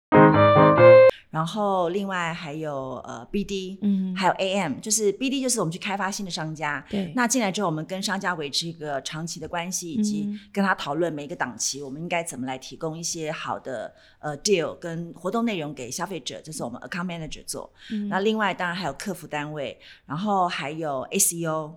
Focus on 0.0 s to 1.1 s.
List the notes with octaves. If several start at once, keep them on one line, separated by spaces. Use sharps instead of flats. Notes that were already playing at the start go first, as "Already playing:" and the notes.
D#3 G#3 C4 D#4
G#2 D5
D#3 G#3 C4 D#4
A#2 C5